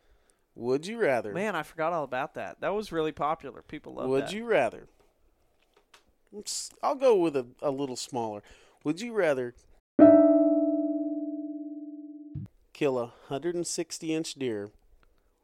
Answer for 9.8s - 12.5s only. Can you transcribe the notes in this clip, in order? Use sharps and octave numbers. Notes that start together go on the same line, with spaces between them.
D4 D#4 E5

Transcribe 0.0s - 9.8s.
Would you rather? Man, I forgot all about that. That was really popular. People love that. Would that. you rather? I'll go with a, a little smaller. Would you rather